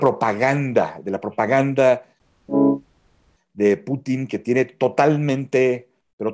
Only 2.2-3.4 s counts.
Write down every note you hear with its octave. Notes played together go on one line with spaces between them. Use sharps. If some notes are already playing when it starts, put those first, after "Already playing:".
C#3 G#3 C#4 E4 A4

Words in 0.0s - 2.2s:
propaganda, de la propaganda